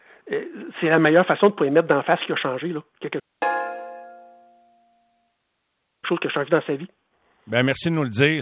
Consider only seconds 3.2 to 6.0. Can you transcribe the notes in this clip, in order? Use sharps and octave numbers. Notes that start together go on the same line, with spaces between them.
A#3 F4 C5 G#5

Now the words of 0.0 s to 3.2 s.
Euh, c'est la meilleure façon de pouvoir mettre d'en face ce qui a changé, là, quelque